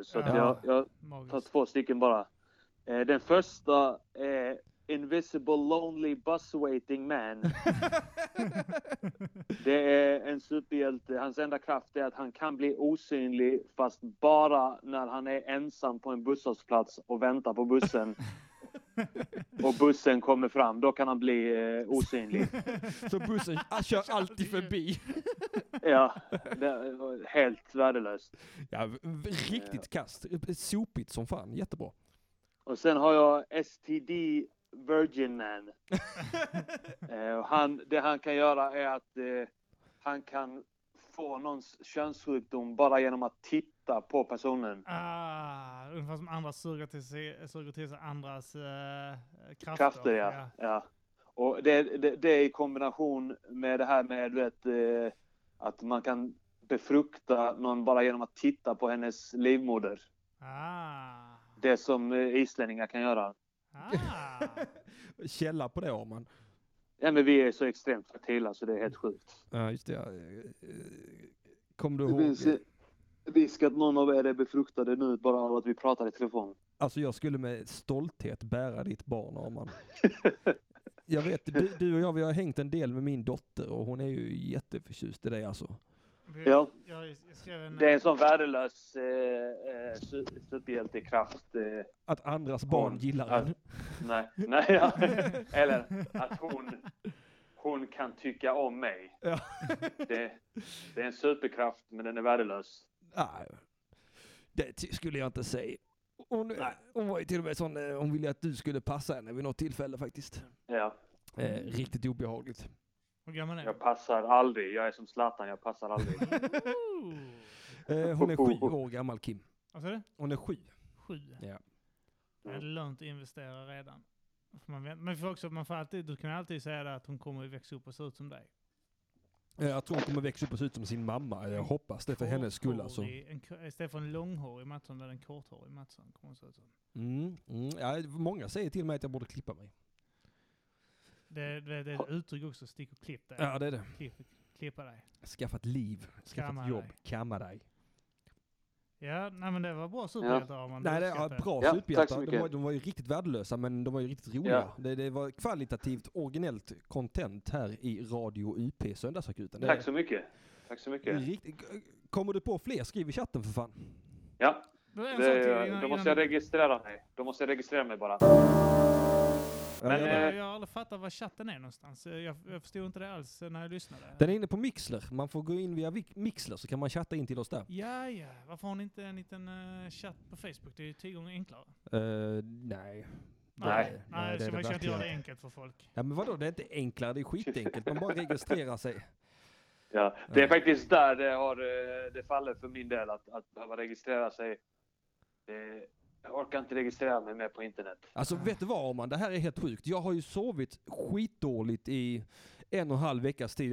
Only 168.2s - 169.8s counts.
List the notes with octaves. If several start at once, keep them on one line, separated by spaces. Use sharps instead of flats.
D#2 A3 D4 D5